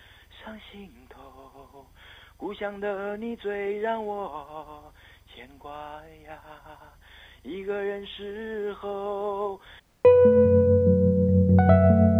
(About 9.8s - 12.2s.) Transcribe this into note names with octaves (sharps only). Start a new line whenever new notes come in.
F#2 B4
A3
F#2
F#2
F#3
F#3
F#2
F#2
F#5
F#2 E5
A3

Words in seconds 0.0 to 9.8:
伤心头。故乡的你最让我牵挂呀。一个人时候，